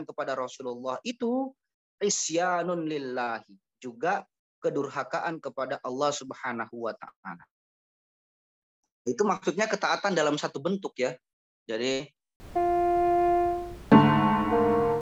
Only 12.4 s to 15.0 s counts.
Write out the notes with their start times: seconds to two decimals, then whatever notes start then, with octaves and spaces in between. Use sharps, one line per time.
12.56 F4
13.92 G#2 D3 A3
14.52 A#3